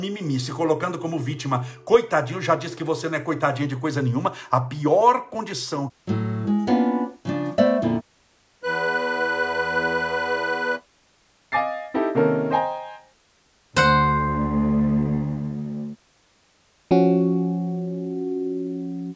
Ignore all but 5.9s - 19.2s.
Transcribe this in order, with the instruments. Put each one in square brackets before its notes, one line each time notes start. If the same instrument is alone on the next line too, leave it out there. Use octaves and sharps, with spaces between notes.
[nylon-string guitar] A2 F#3
G#3
A#3 B3 C#4 D4 F4
C#3 F3 D4
A3 B3 C5 D5 E5
F2 A#2 D3 E4
[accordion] E2 B4 F#6
[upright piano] D#5 F5 G#5 D6 A6 C7
D#4 E4 G4 A4
C3 D#3 A#3 C#4 A4 A#4
C5 D#5 G5 G#5 A#5
[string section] D2 [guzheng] C5 F#5
[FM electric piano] F3 C#4 F#4